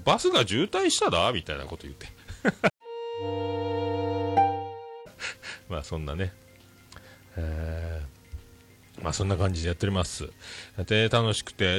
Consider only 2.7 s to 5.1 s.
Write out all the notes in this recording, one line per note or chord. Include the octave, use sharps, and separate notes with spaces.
A#4
G2
G5